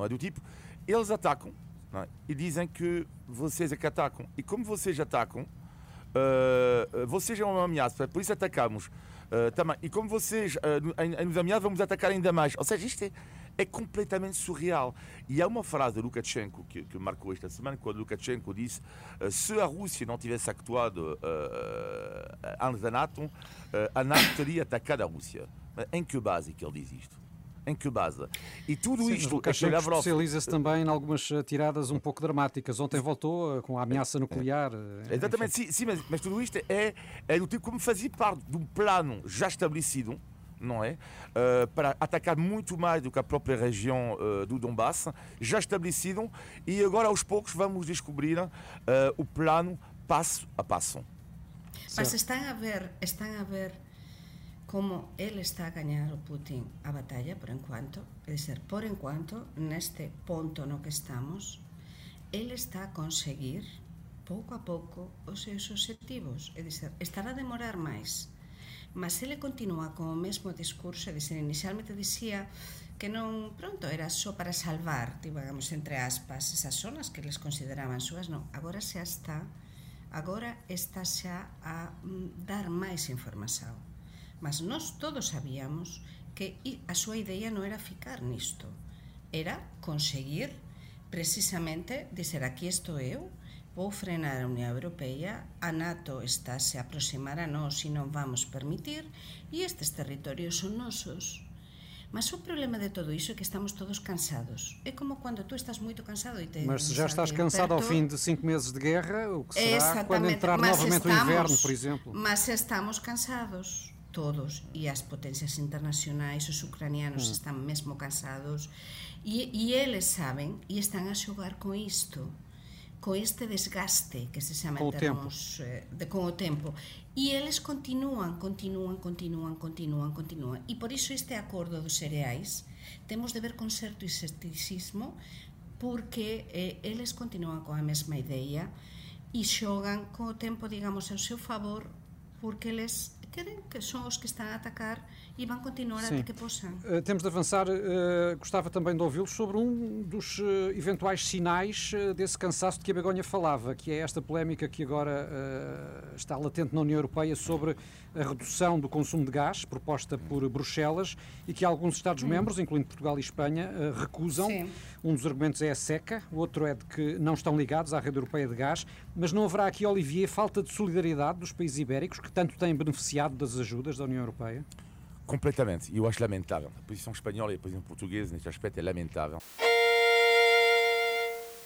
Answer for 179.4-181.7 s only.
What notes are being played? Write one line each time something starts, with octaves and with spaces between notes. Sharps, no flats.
A#4 F5